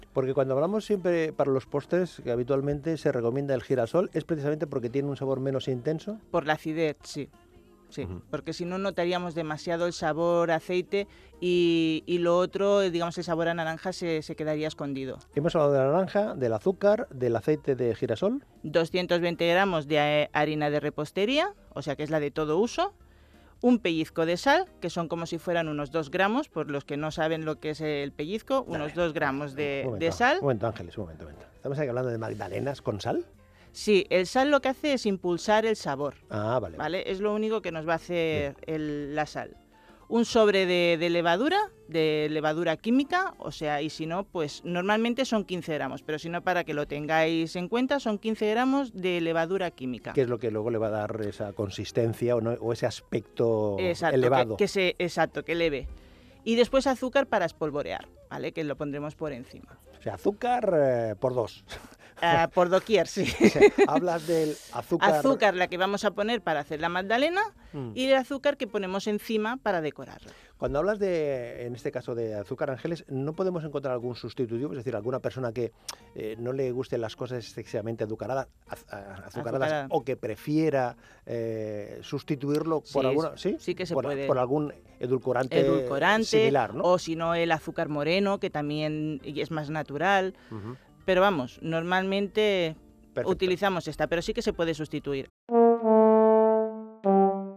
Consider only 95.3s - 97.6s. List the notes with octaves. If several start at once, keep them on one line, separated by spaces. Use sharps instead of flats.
A#3
A3
G3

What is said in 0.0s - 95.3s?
Porque cuando hablamos siempre para los postres, que habitualmente se recomienda el girasol, es precisamente porque tiene un sabor menos intenso. Por la acidez, sí. Sí, uh -huh. porque si no notaríamos demasiado el sabor aceite y, y, lo otro, digamos, el sabor a naranja se, se, quedaría escondido. Hemos hablado de la naranja, del azúcar, del aceite de girasol. 220 gramos de harina de repostería, o sea que es la de todo uso. Un pellizco de sal, que son como si fueran unos 2 gramos, por los que no saben lo que es el pellizco, unos 2 gramos de, un momento, de sal. Un momento, Ángeles, un momento, un momento. ¿Estamos aquí hablando de magdalenas con sal? Sí, el sal lo que hace es impulsar el sabor. Ah, vale. ¿vale? Es lo único que nos va a hacer el, la sal. Un sobre de, de, levadura, de levadura química, o sea, y si no, pues normalmente son 15 gramos, pero si no, para que lo tengáis en cuenta, son 15 gramos de levadura química. Que es lo que luego le va a dar esa consistencia o, no, o ese aspecto exacto, elevado. Que, que se, exacto, que leve. Y después azúcar para espolvorear. ¿vale? Que lo pondremos por encima. O sea, azúcar eh, por dos. Ah, por doquier, sí. O sea, hablas del azúcar. Azúcar la que vamos a poner para hacer la magdalena Mm. y el azúcar que ponemos encima para decorarla. Cuando hablas de, en este caso, de azúcar ángeles, ¿no podemos encontrar algún sustitutivo? Es decir, alguna persona que eh, no le gusten las cosas excesivamente azucaradas, az- azucaradas Azucarada. o que prefiera eh, sustituirlo por Sí, alguna, ¿sí? sí que se por, puede. por algún edulcorante, Edulcorante similar, ¿no? o si no el azúcar moreno que también es más natural. Pero vamos, normalmente Perfecto. utilizamos esta, pero sí que se puede sustituir.